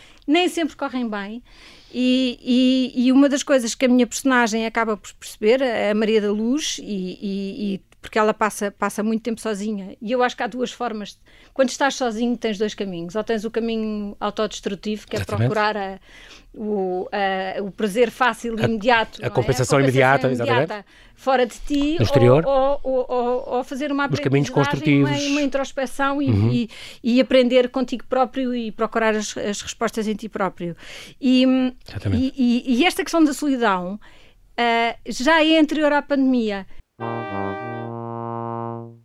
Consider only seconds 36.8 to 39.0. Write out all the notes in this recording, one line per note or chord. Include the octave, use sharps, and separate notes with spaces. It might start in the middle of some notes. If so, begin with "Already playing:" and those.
A#2 D#4 G4
G2
A#2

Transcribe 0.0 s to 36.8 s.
nem sempre correm bem. E, e, e, uma das coisas que a minha personagem acaba por perceber, a Maria da Luz, e, porque ela passa, passa muito tempo sozinha, e eu acho que há duas formas. Quando estás sozinho, tens dois caminhos. Ou tens o caminho autodestrutivo, que é Exatamente. procurar a, o, a, o prazer fácil e imediato. A, a, compensação, é? a compensação imediata, imediata fora de ti, no exterior. Ou, ou, ou, ou fazer uma Os caminhos construtivos. Uma, uma introspeção e, uhum. e, e, aprender contigo próprio e procurar as, as respostas em ti próprio. E, e, e, esta questão da solidão uh, já é anterior à pandemia.